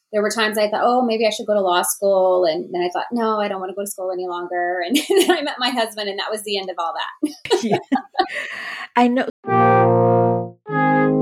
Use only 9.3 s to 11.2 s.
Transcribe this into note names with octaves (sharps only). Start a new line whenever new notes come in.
A#2 F3 A#3 G4
D#3 G#3 C4 G#4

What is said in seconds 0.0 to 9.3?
there were times I thought, oh, maybe I should go to law school. And then I thought, no, I don't want to go to school any longer. And then I met my husband, and that was the end of all that. yeah. I know.